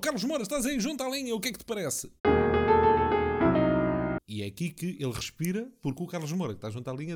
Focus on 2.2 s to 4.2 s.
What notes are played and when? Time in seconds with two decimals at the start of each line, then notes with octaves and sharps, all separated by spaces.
2.25 E1 D#2 D#3 G#4
2.54 G#4
2.68 A4
2.83 A4
2.97 A4
3.12 G#4
3.40 C2 C3 F#3 E4
3.55 D#4